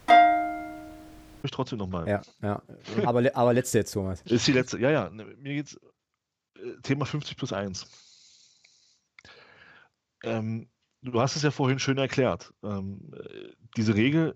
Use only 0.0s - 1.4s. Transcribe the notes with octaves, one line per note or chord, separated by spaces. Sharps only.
D#4 F5